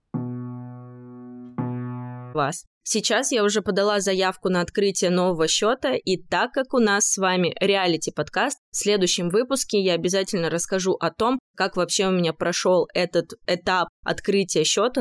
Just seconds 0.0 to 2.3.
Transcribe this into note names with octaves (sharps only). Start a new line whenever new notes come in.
B2
B2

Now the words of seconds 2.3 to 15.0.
вас. Сейчас я уже подала заявку на открытие нового счета, и так как у нас с вами реалити-подкаст, в следующем выпуске я обязательно расскажу о том, как вообще у меня прошел этот этап открытия счета,